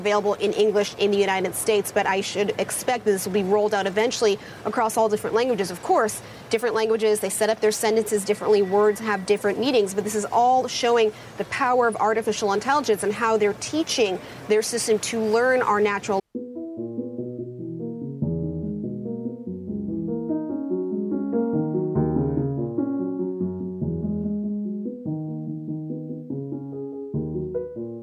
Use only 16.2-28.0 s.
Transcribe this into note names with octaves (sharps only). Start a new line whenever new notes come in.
B3
E4
A#2
B3
B2
B2
E3
A#3
C#3
E2
D#3
G#3
B2
A#3
B3
F#2
C#2
E3
A#3
D#4
C#4
F#3
G#3
C#4
A#3
D#3
F#3
D#2
C#3
C#3
A#2
C#4
F#3
F#3
F#2
F#2
E2
G#3
G#3
G#3
F#3
B3
D#3
A#3
D#3
D#3
B3
B3
C#3
C#4
G#4
G#4
D#2
F#3
B4
A#2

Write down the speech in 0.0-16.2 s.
available in English in the United States. But I should expect that this will be rolled out eventually across all different languages. Of course, different languages they set up their sentences differently. Words have different meanings. But this is all showing the power of artificial intelligence and how they're teaching their system to learn our natural